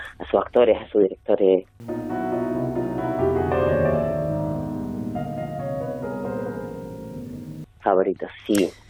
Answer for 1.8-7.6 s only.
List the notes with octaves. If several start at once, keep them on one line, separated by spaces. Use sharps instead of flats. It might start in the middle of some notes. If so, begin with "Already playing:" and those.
Already playing: A#2
B1 D#4 F4
F#3 E4 F#4
B2 D#4 F4
C2 E4
F#3 D#4 F4
B2 E4 F#4
F1 F4 G4
F#4 G#4
D3
C5 D5
D#2
C#5 D#5
A#1 D5 E5
D#3
G#2
B1
G3
A#2
D2 D#5 F5
F3 D#5 F5
C3 C#5 D#5
B1 B4 C#5
G3 G#4 A#4
A#2 A#4 C5
B4
A1 A#4 C5
F#3
A2
G1
D#3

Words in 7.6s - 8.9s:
favoritos. Sí,